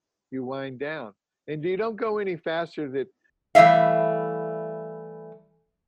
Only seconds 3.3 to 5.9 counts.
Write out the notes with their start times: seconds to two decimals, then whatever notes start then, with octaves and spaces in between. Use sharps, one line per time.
3.55 E3 G3 A3 E5 F5